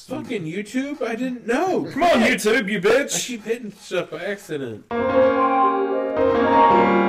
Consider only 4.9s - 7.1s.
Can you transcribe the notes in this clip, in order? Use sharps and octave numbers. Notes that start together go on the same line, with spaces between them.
A#3
C4
A#3 C#4 C5
G5 C6
G4
C5 D#5
C4 D#4 A#4
A#3 C#4
D#5 A#5 C#6
A#3 C#4
G3 A#3 F4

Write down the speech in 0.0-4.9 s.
Fucking YouTube. I didn't know. come on, YouTube, you I bitch. keep hitting stuff by accident.